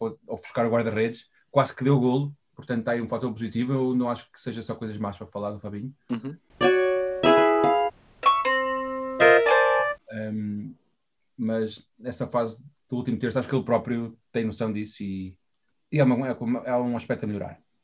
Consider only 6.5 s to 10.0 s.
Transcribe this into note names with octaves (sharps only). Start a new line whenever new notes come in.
F#4 C#5 D5
E4 G#4 B4 E5
B4
F5
E5 C#6
C4
F4 A#4 C5 D#5 E5
C5 D5 G#5 A5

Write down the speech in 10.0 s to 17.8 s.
um, mas essa fase do último terço, acho que ele próprio tem noção disso e, e é, uma, é, um aspecto a melhorar.